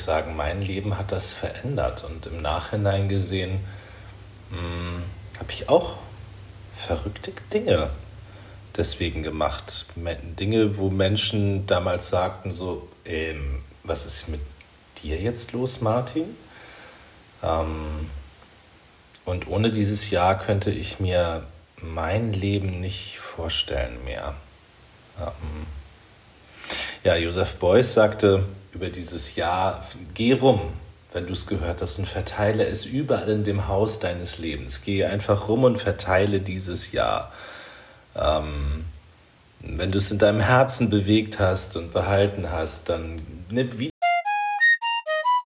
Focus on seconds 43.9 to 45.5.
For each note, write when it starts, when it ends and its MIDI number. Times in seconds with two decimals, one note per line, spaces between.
44.02 44.19 77
44.25 44.57 80
44.60 44.73 94
44.82 44.99 82
45.06 45.21 75
45.24 45.37 83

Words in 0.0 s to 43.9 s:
sagen, mein Leben hat das verändert und im Nachhinein gesehen hm, habe ich auch verrückte Dinge deswegen gemacht. Dinge, wo Menschen damals sagten so, ähm, was ist mit dir jetzt los, Martin? Ähm, und ohne dieses Jahr könnte ich mir mein Leben nicht vorstellen mehr. Ähm, ja, Joseph Beuys sagte über dieses Jahr, geh rum, wenn du es gehört hast, und verteile es überall in dem Haus deines Lebens. Gehe einfach rum und verteile dieses Jahr. Ähm, wenn du es in deinem Herzen bewegt hast und behalten hast, dann nimm wie